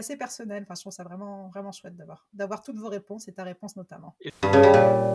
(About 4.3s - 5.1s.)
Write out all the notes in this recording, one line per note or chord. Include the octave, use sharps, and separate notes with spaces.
G2
C#3
G3
A#2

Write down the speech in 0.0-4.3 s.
assez personnel. Enfin, je trouve ça vraiment vraiment chouette d'avoir d'avoir toutes vos réponses et ta réponse notamment. Et